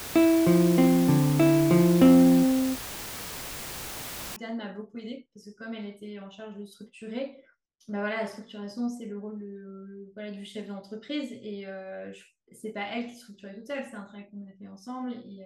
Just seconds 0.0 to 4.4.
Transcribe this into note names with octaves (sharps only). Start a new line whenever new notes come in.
E4
F3
C4
D3
E4
F3
C4